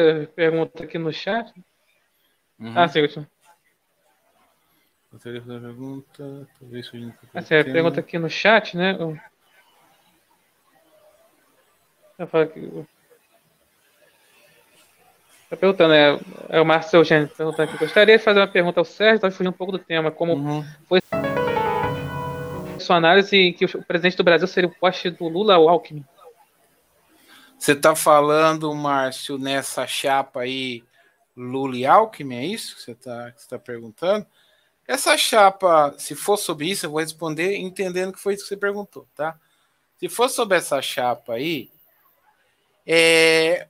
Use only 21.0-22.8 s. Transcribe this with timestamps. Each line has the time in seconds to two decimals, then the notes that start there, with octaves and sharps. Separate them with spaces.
21.12 F#1 F#2 D#3 G#3 E5
21.24 C#5
21.37 B4
21.47 A#4
21.56 A4
21.66 G#4
21.74 A4
21.83 G1 F2 C#3 B4
22.53 D#3 F#3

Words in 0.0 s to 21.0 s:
Pergunta aqui no chat. Uhum. Ah, sim, fazer uma pergunta. Talvez surgindo. Assim, a pergunta aqui no chat, né? Eu falo aqui. Tá perguntando, é, é o Márcio Eugênio perguntando aqui. Gostaria de fazer uma pergunta ao Sérgio, talvez fugir um pouco do tema. Como uhum. foi